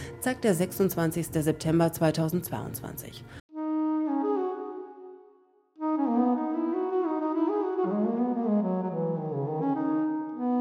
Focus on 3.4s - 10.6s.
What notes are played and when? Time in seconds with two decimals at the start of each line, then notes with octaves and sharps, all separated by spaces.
3.52 D#4
4.08 C#4
4.23 G#4
4.37 F#4
5.78 D#4
5.98 C#4
6.08 A#3
6.17 B3
6.36 D#4
6.54 E4
6.73 F#4
6.91 F#4
7.06 D#4
7.20 D#4
7.34 E4
7.48 G#4
7.63 F#4
7.77 F#4
7.86 F#3
7.91 G#3
8.05 A#3
8.20 B3
8.34 A#3
8.47 G#3
8.62 F#3
8.82 F#3
8.90 E3
9.18 D#3
9.33 C#3
9.47 D#3
9.61 C#4
9.75 D#4
10.32 B3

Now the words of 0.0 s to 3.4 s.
zeigt der 26. September 2022.